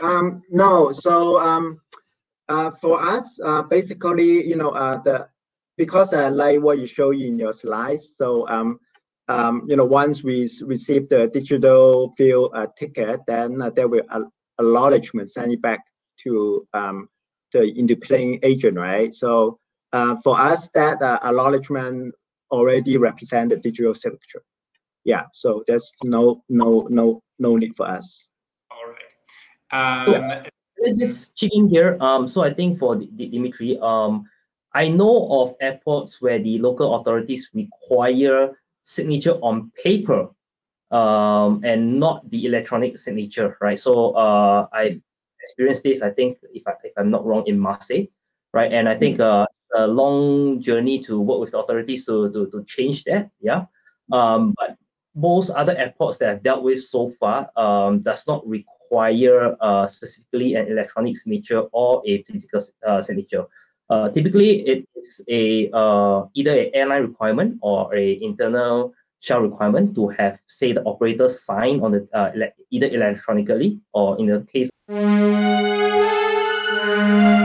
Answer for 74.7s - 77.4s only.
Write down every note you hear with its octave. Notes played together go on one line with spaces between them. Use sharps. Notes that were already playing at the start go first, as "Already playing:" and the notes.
G#3
F#5
G#4
A4
F#6
G#3
F5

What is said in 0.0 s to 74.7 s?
Um, no, so um, uh, for us, uh, basically, you know, uh, the because like what you show in your slides, so um, you know, once we receive the digital field uh, ticket, then uh, there will acknowledgement send it back to um, the independent agent, right? So uh, for us, that uh, acknowledgement already represent the digital signature. Yeah, so there's no no no no need for us. All right. Um, so, just checking here. Um, so I think for the, the Dimitri, um, I know of airports where the local authorities require signature on paper um, and not the electronic signature, right? So uh, I've experienced this, I think, if, I, if I'm not wrong, in Marseille, right? And I think uh, a long journey to work with the authorities to, to, to change that, yeah? Um, but most other airports that I've dealt with so far um, does not require uh, specifically an electronic signature or a physical uh, signature. Uh, typically, it's a uh, either an airline requirement or a internal shell requirement to have, say, the operator sign on the uh, ele either electronically or in the case